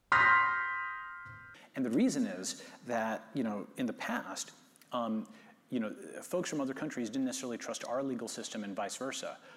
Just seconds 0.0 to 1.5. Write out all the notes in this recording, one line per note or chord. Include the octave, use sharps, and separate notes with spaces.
C6 D#6 F6 G6 A#6 B6